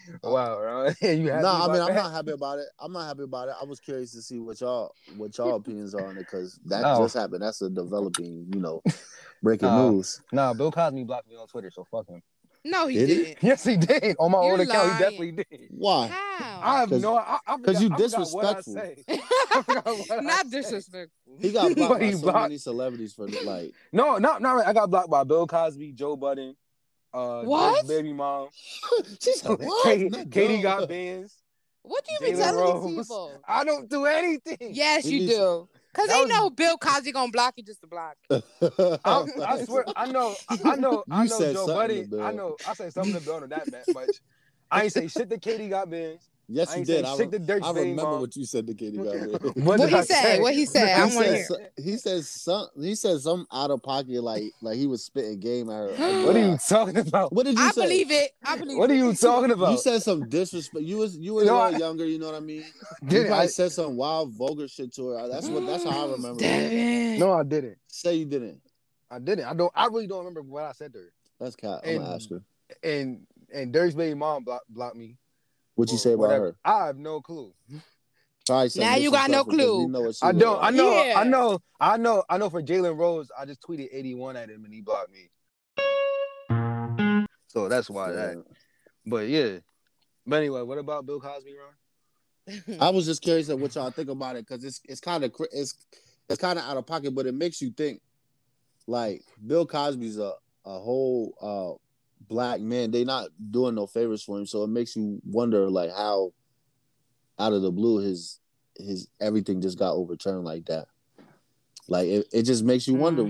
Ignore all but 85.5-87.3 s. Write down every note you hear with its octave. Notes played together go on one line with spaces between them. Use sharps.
C#5
A#2
G#3